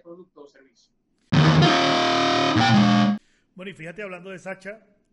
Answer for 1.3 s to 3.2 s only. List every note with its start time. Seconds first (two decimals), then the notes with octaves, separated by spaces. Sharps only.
1.33 E2 D#3
1.62 D#4 F4
2.56 A#2 G5
2.74 G#3 D4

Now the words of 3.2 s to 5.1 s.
Bueno, y fíjate, hablando de Sacha,